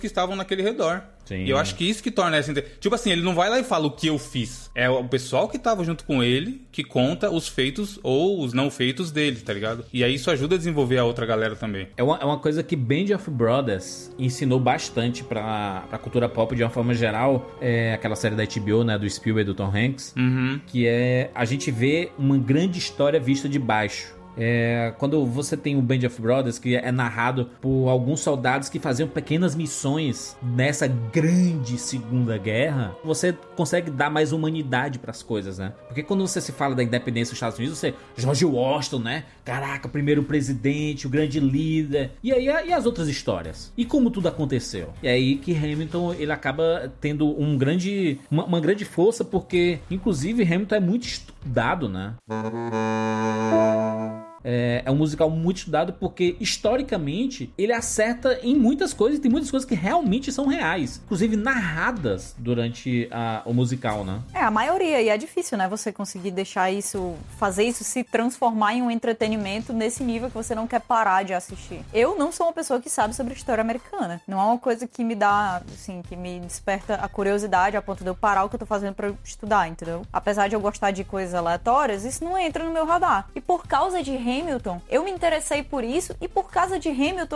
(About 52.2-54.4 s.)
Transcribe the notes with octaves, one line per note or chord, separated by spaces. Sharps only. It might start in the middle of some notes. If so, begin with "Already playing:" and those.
A2
A2
A#2
A2
E4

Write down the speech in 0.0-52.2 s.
que estavam naquele redor. Sim. E eu acho que isso que torna essa. Tipo assim, ele não vai lá e fala o que eu fiz. É o pessoal que tava junto com ele que conta os feitos ou os não feitos dele, tá ligado? E aí isso ajuda a desenvolver a outra galera também. É uma, é uma coisa que Band of Brothers ensinou bastante pra, pra cultura pop de uma forma geral. É aquela série da HBO, né? Do Spielberg e do Tom Hanks. Uhum. Que é a gente vê uma grande história vista de baixo. É, quando você tem o Band of Brothers, que é narrado por alguns soldados que faziam pequenas missões nessa grande Segunda Guerra, você consegue dar mais humanidade para as coisas, né? Porque quando você se fala da independência dos Estados Unidos, você. George Washington, né? Caraca, primeiro presidente, o grande líder. E aí e as outras histórias? E como tudo aconteceu? E aí que Hamilton ele acaba tendo um grande, uma, uma grande força, porque, inclusive, Hamilton é muito estudado, né?